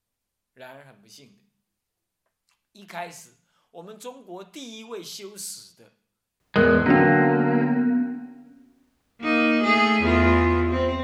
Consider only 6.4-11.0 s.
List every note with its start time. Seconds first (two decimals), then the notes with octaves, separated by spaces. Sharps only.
6.56 E2 A2 G#3 A#4 F#6
6.86 D3 F#3 A#3 B3 C#4
9.22 A#3 D#4
9.63 A3 G#4
10.02 E2 F4
10.71 C4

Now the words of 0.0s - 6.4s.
然而很不幸的，一开始我们中国第一位修史的